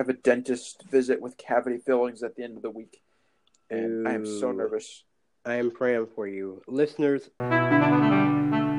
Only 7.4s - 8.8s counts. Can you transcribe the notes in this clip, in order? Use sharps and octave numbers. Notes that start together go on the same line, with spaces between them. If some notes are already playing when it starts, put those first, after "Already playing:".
Already playing: B2
E4
D3 E4
D4
B3
A3
G3
A3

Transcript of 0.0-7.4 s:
have a dentist visit with cavity fillings at the end of the week, and I am so nervous. I am praying for you, listeners.